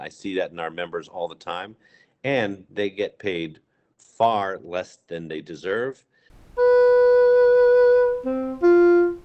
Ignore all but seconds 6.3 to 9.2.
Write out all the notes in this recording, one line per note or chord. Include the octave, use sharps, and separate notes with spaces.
B4
C4
F4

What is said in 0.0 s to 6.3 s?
I see that in our members all the time, and they get paid far less than they deserve.